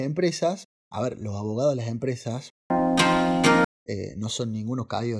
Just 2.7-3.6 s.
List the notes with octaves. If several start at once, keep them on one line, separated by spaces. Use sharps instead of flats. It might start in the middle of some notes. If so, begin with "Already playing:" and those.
Already playing: F3 C4 D#4
F3 C4 D#4
F3 A#3 D#4 A#4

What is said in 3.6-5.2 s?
eh, no son ningunos caídos